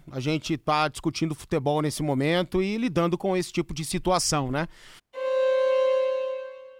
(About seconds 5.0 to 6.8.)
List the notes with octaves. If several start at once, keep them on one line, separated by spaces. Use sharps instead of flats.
C5 C#5